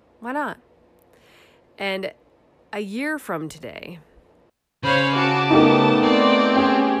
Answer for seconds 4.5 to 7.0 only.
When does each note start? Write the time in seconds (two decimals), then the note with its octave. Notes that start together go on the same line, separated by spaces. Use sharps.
4.83 C#3 C5 C#5 F5 B5
5.14 F#4 A5 D6
5.50 A3 B3 D#4 G4 A#4
6.03 C4 D5
6.55 C#4 G4 G#4 G5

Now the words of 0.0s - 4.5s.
why not? And a year from today,